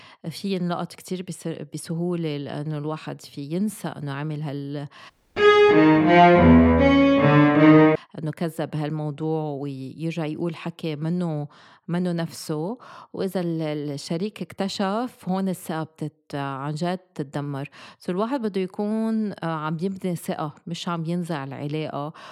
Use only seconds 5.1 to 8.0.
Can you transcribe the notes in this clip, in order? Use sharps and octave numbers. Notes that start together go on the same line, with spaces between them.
G#4
D#3
F3
E2
C#4
D3
D#3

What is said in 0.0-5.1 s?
في ينلقط كتير بسهولة لأنه الواحد في ينسى إنه عمل هال